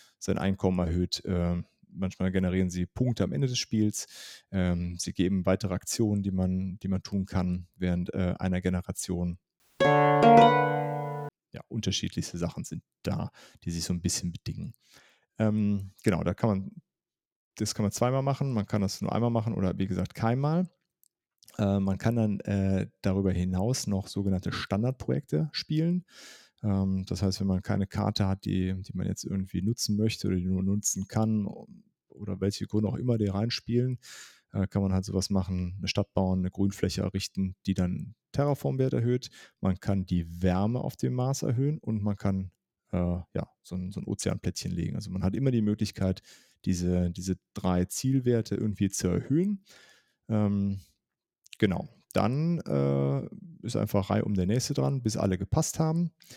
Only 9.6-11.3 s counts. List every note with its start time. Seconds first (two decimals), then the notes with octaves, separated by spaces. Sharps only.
9.80 D3 C#5
10.23 A#3
10.37 B4 F#5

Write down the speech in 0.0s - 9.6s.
sein Einkommen erhöht, äh, manchmal generieren sie Punkte am Ende des Spiels. Ähm, sie geben weitere Aktionen, die man, die man tun kann während äh, einer Generation.